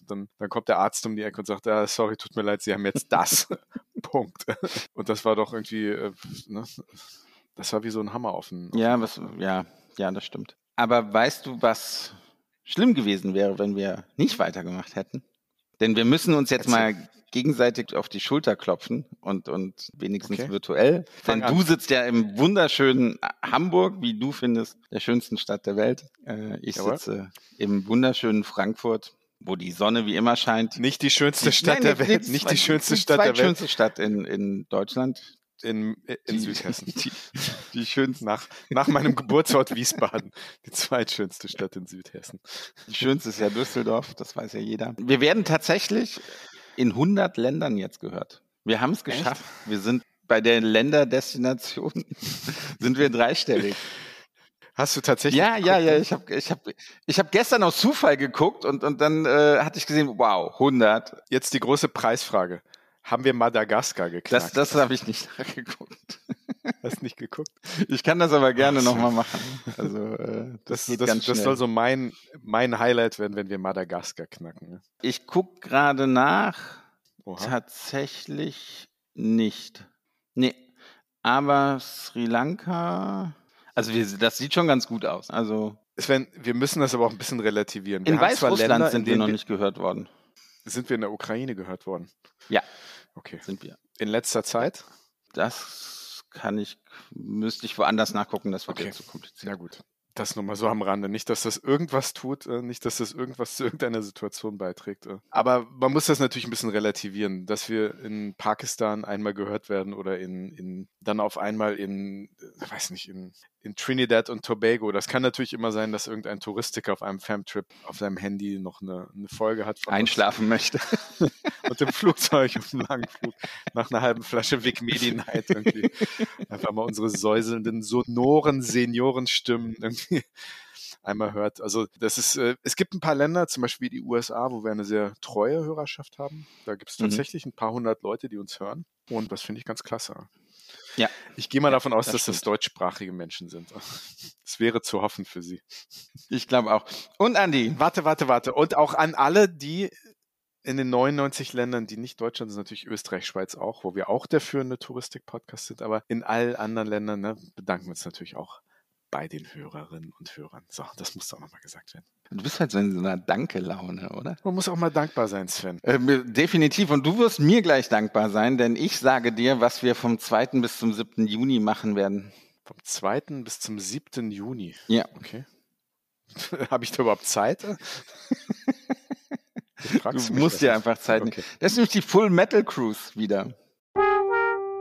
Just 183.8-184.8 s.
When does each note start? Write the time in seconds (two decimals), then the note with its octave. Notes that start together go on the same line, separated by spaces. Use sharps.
183.96 G4 G#4
184.30 A#4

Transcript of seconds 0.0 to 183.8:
Und dann, dann kommt der Arzt um die Ecke und sagt, ah, sorry, tut mir leid, Sie haben jetzt das. Punkt. Und das war doch irgendwie, äh, ne? das war wie so ein Hammer offen. Ja, was, ja, ja, das stimmt. Aber weißt du, was schlimm gewesen wäre, wenn wir nicht weitergemacht hätten? Denn wir müssen uns jetzt Erzähl. mal gegenseitig auf die Schulter klopfen und, und wenigstens okay. virtuell. Fang Denn an. du sitzt ja im wunderschönen Hamburg, wie du findest, der schönsten Stadt der Welt. Äh, ich Jawohl. sitze im wunderschönen Frankfurt, wo die Sonne wie immer scheint. Nicht die schönste Stadt Nein, der Welt, nicht die schönste Stadt der Welt. Die schönste Stadt in, in Deutschland in, in die, Südhessen. Die, die schönste nach, nach meinem Geburtsort Wiesbaden. Die zweitschönste Stadt in Südhessen. Die schönste ist ja Düsseldorf, das weiß ja jeder. Wir werden tatsächlich in 100 Ländern jetzt gehört. Wir haben es geschafft. Echt? Wir sind bei der Länderdestination sind wir dreistellig. Hast du tatsächlich? Ja, ja, ja. Ich habe ich hab, ich hab gestern aus Zufall geguckt und, und dann äh, hatte ich gesehen, wow, 100. Jetzt die große Preisfrage haben wir Madagaskar geknackt. Das, das habe ich nicht nachgeguckt. Hast nicht geguckt? Ich kann das aber gerne nochmal machen. Also äh, das, das, das, das soll so mein, mein Highlight werden, wenn wir Madagaskar knacken. Ne? Ich guck gerade nach. Oha. Tatsächlich nicht. Nee. Aber Sri Lanka. Also wir, das sieht schon ganz gut aus. Also Sven, wir müssen das aber auch ein bisschen relativieren. Wir in Weißrussland sind wir noch nicht gehört worden. Sind wir in der Ukraine gehört worden? Ja. Okay. Sind wir. In letzter Zeit? Das kann ich, müsste ich woanders nachgucken, das wird okay. zu kompliziert. Ja gut. Das nur mal so am Rande. Nicht, dass das irgendwas tut, äh, nicht, dass das irgendwas zu irgendeiner Situation beiträgt. Äh. Aber man muss das natürlich ein bisschen relativieren, dass wir in Pakistan einmal gehört werden oder in, in dann auf einmal in, äh, weiß nicht, in, in Trinidad und Tobago. Das kann natürlich immer sein, dass irgendein Touristiker auf einem Famtrip auf seinem Handy noch eine, eine Folge hat. Einschlafen möchte. und im Flugzeug auf einem langen Flug nach einer halben Flasche Vic Medi Night irgendwie einfach mal unsere säuselnden, sonoren Seniorenstimmen irgendwie einmal hört. Also das ist, äh, es gibt ein paar Länder, zum Beispiel die USA, wo wir eine sehr treue Hörerschaft haben. Da gibt es mhm. tatsächlich mhm. ein paar hundert Leute, die uns hören. Und das finde ich ganz klasse. Ja. Ich gehe mal davon aus, das dass stimmt. das deutschsprachige Menschen sind. Es wäre zu hoffen für sie. Ich glaube auch. Und Andi. Warte, warte, warte. Und auch an alle, die in den 99 Ländern, die nicht Deutschland sind, natürlich Österreich, Schweiz auch, wo wir auch der führende Touristik-Podcast sind, aber in allen anderen Ländern ne, bedanken wir uns natürlich auch bei den Hörerinnen und Hörern. So, das muss auch nochmal gesagt werden. Du bist halt so in so einer Danke-Laune, oder? Man muss auch mal dankbar sein, Sven. Äh, definitiv. Und du wirst mir gleich dankbar sein, denn ich sage dir, was wir vom 2. bis zum 7. Juni machen werden. Vom 2. bis zum 7. Juni? Ja. Okay. Habe ich da überhaupt Zeit? du musst dir einfach Zeit nehmen. Okay. Das ist nämlich die Full Metal Cruise wieder.